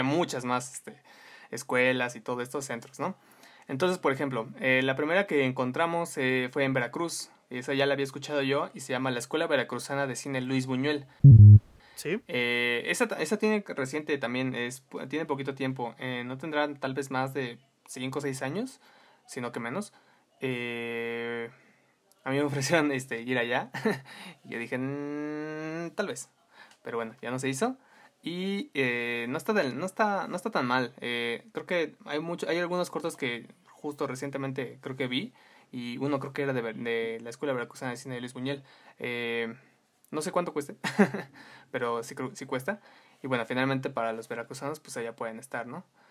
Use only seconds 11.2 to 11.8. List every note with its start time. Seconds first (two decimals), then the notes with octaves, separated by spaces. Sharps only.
11.24 C#3
11.31 A2
11.39 G#2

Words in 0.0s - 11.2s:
muchas más este, escuelas y todos estos centros, ¿no? Entonces, por ejemplo, eh, la primera que encontramos eh, fue en Veracruz, esa ya la había escuchado yo y se llama la Escuela Veracruzana de Cine Luis Buñuel.